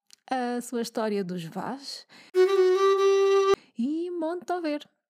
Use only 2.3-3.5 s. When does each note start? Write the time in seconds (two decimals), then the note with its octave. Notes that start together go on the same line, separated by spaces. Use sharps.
2.35 F#4
2.47 G4
2.56 F#4
2.75 G4
2.97 G4